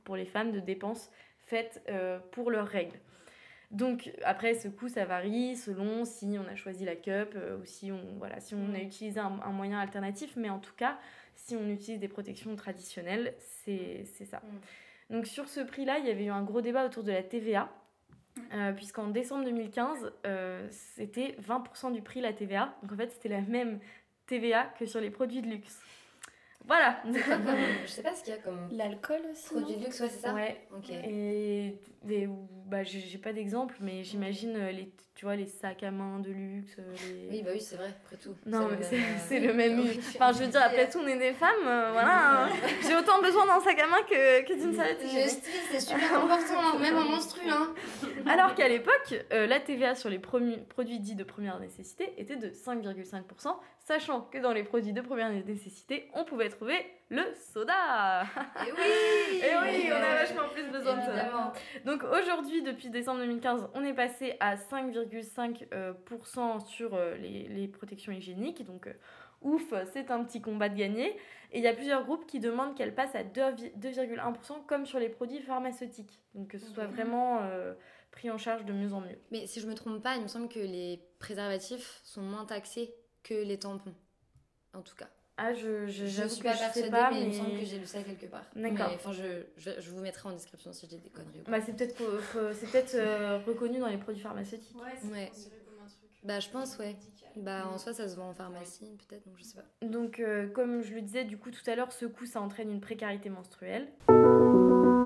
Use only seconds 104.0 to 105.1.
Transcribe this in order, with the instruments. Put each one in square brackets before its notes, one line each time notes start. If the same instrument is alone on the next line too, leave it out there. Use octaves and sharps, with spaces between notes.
[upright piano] B2 A4
B3
B3
F#3
B3
B3